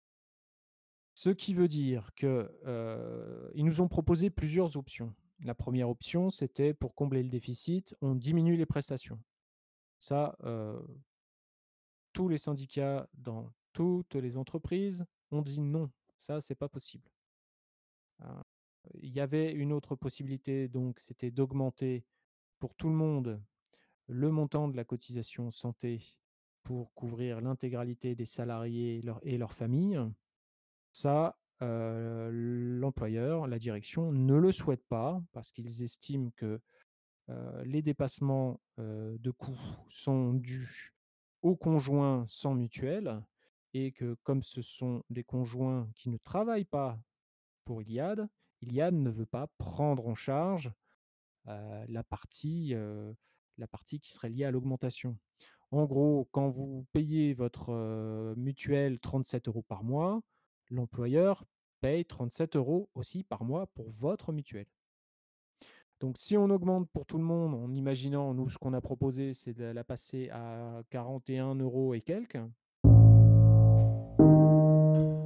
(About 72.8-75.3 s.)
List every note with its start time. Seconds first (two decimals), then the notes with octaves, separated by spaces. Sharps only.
72.84 A1
74.19 D#3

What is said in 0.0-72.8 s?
Ce qui veut dire que, heu, ils nous ont proposé plusieurs options. La première option, c'était pour combler le déficit, on diminue les prestations. Ça, tous les syndicats dans toutes les entreprises ont dit: «Non, ça, c'est pas possible». Hein, il y avait une autre possibilité, donc c'était d'augmenter pour tout le monde le montant de la cotisation santé pour couvrir l'intégralité des salariés et leurs familles. Ça, heu, l'employeur, la direction ne le souhaite pas parce qu'ils estiment que, heu, les dépassements, heu, de coûts sont dus aux conjoints sans mutuelle et que comme ce sont des conjoints qui ne travaillent pas pour Iliad, Iliad ne veut pas prendre en charge, la partie, la partie qui serait liée à l'augmentation. En gros, quand vous payez votre, mutuelle 37 euros par mois, l'employeur paye 37 euros aussi par mois pour votre mutuelle. Donc si on augmente pour tout le monde en imaginant, nous, ce qu'on a proposé, c'est de la passer à 41 euros et quelques,